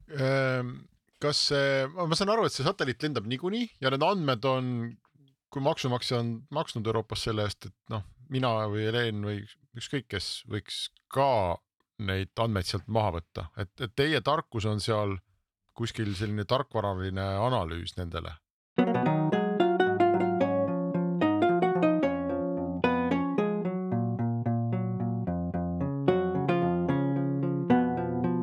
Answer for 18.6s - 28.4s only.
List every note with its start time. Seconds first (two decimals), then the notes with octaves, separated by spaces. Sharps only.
18.78 F#3 B3
18.87 A#3
18.94 B2 B3
19.06 D#3 F#3 D#4
19.32 F#3 G#3 G#4
19.60 F#3 F4 F5
19.80 F#4 F#5
19.86 G#2
20.00 F4 F5
20.14 F#3
20.20 F4 F5
20.40 G#2 C#4 C#5
20.68 F3
20.94 F3
21.21 G#2 D#4 D#5
21.42 F4 F5
21.49 F3
21.62 F#4 F#5
21.75 F3
21.82 D#4 D#5
22.03 F2 C#4 C#5
22.29 F3
22.57 F2
22.84 F2 B3 B4
23.11 F3 C#4 C#5
23.38 F3 G#3 G#4
23.65 F#3
23.92 A#2
24.19 A#2
24.46 A#2
24.73 F#3
25.00 A#2
25.27 F2
25.54 F2
25.81 C#3
26.08 F2 F#3 F#4
26.35 C#3
26.49 F3 F4
26.62 F2
26.88 C#3 F3 C#4
27.16 F3
27.43 F3
27.70 F2 B2 B3
27.97 F3
28.24 F3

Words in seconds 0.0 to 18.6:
Kas see, ma saan aru, et see satelliit lendab niikuinii ja need andmed on, kui maksumaksja on maksnud Euroopas selle eest, et noh, mina või Helen või ükskõik kes võiks ka neid andmeid sealt maha võtta, et, et teie tarkus on seal kuskil selline tarkvaraline analüüs nendele